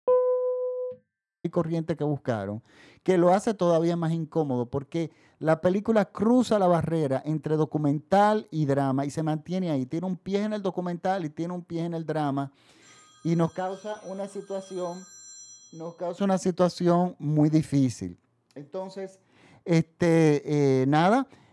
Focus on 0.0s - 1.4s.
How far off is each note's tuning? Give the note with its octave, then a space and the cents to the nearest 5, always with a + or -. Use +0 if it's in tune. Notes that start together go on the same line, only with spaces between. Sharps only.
B4 +30